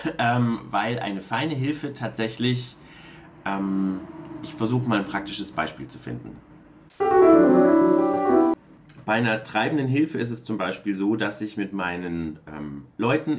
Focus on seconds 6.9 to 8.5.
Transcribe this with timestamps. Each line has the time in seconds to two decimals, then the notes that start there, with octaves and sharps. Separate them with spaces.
7.00 G4 A4
7.11 F#4
7.16 A4
7.22 E4
7.32 F#3 D4
7.43 C4
7.49 F#3 D4
7.65 E4
7.81 F#3
7.98 G4
8.14 G4
8.25 F#4
8.29 B3 E4